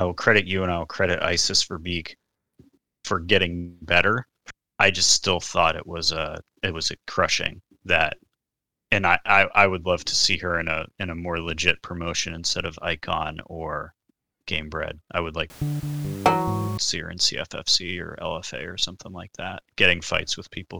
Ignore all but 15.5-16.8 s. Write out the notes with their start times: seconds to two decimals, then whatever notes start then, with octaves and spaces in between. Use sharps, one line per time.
15.61 D3
15.83 D3
16.05 G2
16.26 E3 F#3
16.47 G#2